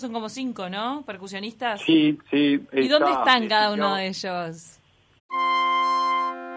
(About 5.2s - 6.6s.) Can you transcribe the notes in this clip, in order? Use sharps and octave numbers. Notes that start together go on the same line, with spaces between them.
C4 F4 C6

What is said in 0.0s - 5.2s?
son como cinco, ¿no? Percusionistas. Sí, sí. ¿Y dónde está, están eh, cada uno de ellos?